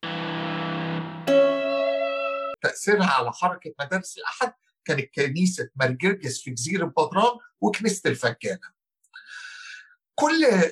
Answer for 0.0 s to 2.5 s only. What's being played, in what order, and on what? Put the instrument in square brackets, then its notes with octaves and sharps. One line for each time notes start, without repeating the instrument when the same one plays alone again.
[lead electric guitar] G2 E3
[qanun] C#4 [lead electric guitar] E5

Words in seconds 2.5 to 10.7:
تأثيرها على حركة مدارس الأحد كانت كنيسه مرجرجس في جزيرة بدران وكنيسة الفجانة. كل